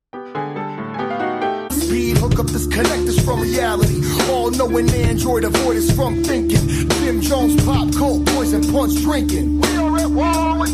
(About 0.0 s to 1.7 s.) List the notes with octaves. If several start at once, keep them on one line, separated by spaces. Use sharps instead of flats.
B3 G4 G5
D3 G#4 G#5
G3 A4 A5
A2
G#5
B3 G4 G5
F5
D#4 F#4 F#5
A3 G4 G5